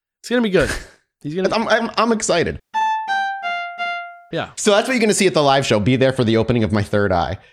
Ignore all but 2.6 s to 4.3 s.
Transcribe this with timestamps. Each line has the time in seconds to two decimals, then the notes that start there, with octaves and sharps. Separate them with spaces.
2.74 A5
3.08 G5
3.43 F5
3.79 F5